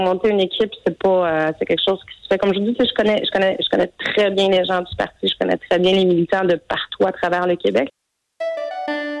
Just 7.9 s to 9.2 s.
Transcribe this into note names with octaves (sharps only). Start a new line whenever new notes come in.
E5
D5
F#5
D4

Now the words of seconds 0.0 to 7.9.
Monter une équipe, c'est pas, c'est quelque chose qui se fait. Comme je vous dis, je connais, je connais, je connais très bien les gens du parti. Je connais très bien les militants de partout à travers le Québec.